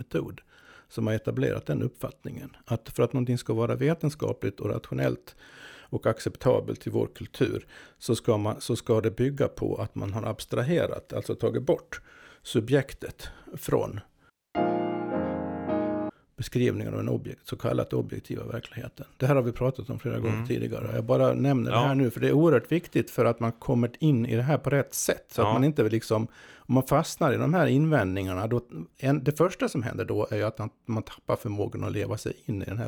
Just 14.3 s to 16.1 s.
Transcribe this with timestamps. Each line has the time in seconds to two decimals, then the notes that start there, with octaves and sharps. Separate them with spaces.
14.55 A#2 F3 G#3 D#4 F5
15.11 F2 D#3 G#3 C4
15.67 A#2 G#3 D#4